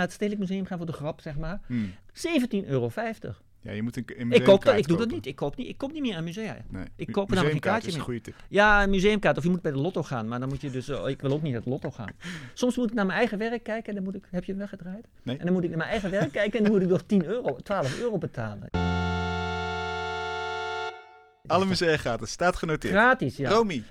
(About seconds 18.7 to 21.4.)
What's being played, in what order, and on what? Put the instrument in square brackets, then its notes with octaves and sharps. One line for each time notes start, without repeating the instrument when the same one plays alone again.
[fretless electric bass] F2 [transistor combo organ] F#4 A4 F5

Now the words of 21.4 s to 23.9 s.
Alle musea gratis. Staat genoteerd. Gratis, ja. Romy,